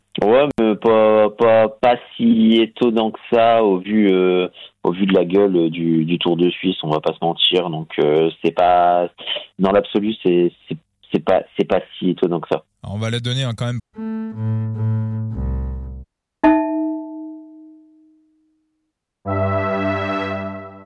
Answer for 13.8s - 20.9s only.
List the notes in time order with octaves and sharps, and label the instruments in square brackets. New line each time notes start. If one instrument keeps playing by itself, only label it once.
[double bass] A3
A2
A2
C2
[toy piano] D#4 E5 A5
[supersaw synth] G2 E5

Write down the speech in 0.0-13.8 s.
Ouais, mais pas pas pas si étonnant que ça au vu euh, au vu de la gueule du, du Tour de Suisse, on va pas se mentir. Donc euh, c'est pas dans l'absolu c'est c'est pas c'est pas si étonnant que ça on va la donner hein, quand même